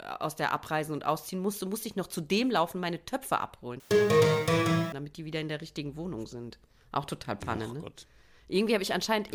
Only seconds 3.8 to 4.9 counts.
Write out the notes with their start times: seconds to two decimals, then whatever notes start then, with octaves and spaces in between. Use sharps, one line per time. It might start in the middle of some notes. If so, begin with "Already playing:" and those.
3.91 G#3
4.10 D#3
4.22 D#3
4.48 E3
4.66 E3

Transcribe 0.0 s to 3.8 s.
aus der abreisen und ausziehen musste, musste ich noch zu dem laufen, meine Töpfe abholen,